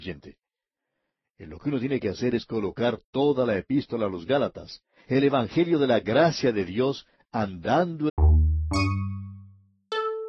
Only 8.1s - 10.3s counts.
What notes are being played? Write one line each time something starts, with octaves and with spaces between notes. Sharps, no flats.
D#2
G2 C#6 D#6
A4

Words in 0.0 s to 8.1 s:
oyente. En lo que uno tiene que hacer es colocar toda la epístola a los Gálatas, el Evangelio de la gracia de Dios, andando